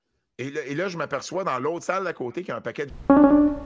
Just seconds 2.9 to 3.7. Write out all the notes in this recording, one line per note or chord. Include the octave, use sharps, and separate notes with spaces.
C#4
D4
C#4
D4